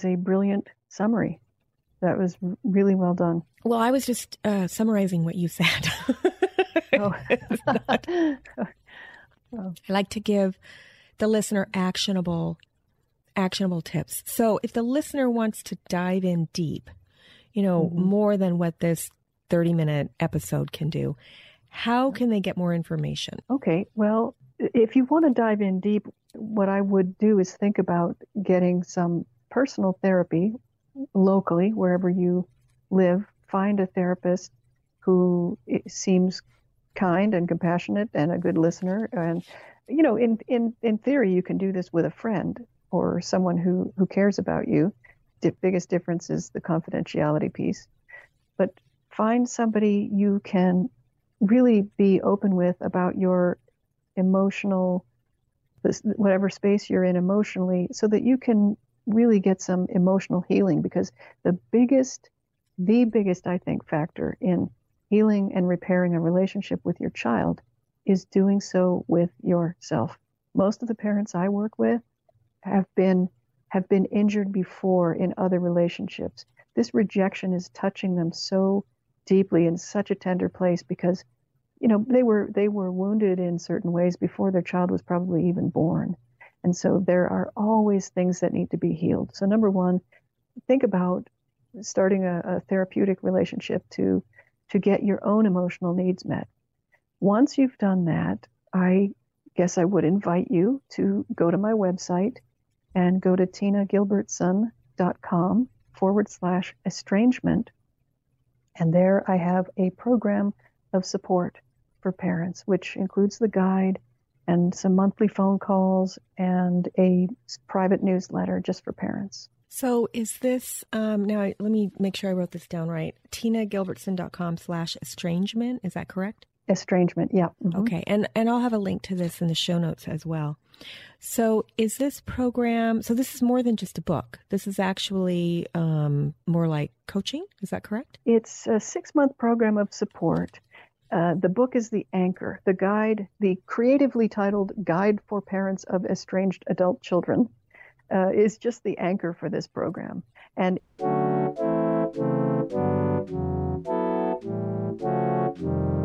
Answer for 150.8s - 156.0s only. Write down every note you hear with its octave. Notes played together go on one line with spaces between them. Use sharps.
D3 F#3 A3 C#4 F#4
E3 A3 C4 E4
C#3 E3 A3 C4
G2 D3 F#3 B3 D4
E2 C#3 F#3
F#3 B3 E4 A4
A2 E3 G3
C#3 F3 A3 C#4 F#4
F2 C3 D#3 G3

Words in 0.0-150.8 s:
a brilliant summary. That was really well done. Well, I was just uh, summarizing what you said. Oh. I like to give the listener actionable actionable tips. So if the listener wants to dive in deep, you know, mm-hmm. more than what this 30 minute episode can do, how can they get more information? Okay, well, if you want to dive in deep, what I would do is think about getting some personal therapy locally, wherever you live. Find a therapist who seems kind and compassionate and a good listener. And, you know, in, in, in theory, you can do this with a friend or someone who, who cares about you. The biggest difference is the confidentiality piece. But find somebody you can really be open with about your emotional whatever space you're in emotionally so that you can really get some emotional healing because the biggest the biggest i think factor in healing and repairing a relationship with your child is doing so with yourself most of the parents i work with have been have been injured before in other relationships. This rejection is touching them so deeply in such a tender place because you know they were they were wounded in certain ways before their child was probably even born. And so there are always things that need to be healed. So number one think about starting a, a therapeutic relationship to to get your own emotional needs met. Once you've done that i guess i would invite you to go to my website and go to tinagilbertson.com forward slash estrangement and there i have a program of support for parents, which includes the guide and some monthly phone calls and a private newsletter just for parents. So is this um, now? I- Let me make sure I wrote this down right. TinaGilbertson.com slash estrangement. Is that correct? Estrangement, yeah. mhm. Okay, and and I'll have a link to this in the show notes as well. So is this program? So this is more than just a book. This is actually um, more like coaching. Is that correct? It's a six month program of support. Uh, the book is the anchor. The guide, the creatively titled Guide for Parents of Estranged Adult Children, uh, is just the anchor for this program. And